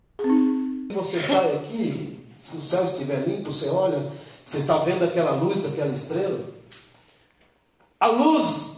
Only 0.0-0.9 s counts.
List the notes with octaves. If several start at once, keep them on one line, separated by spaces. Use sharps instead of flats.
G#4
C4
D#4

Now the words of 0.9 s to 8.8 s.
você sai aqui, se o céu estiver limpo, você olha, você está vendo aquela luz daquela estrela. A luz